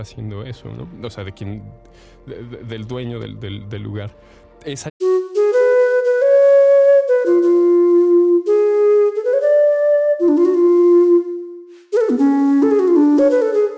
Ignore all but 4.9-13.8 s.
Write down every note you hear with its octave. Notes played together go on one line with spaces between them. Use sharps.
F#4
G#4
B4
B4
C#5
B4
F4
F4
G#4
A4
B4
C#5
D5
F4
D4
F4
F#4
F4
G#4
B4
A4
B3
C#4
A4
G#4
F#4
F4
D4
C#5
B4
A4
G#4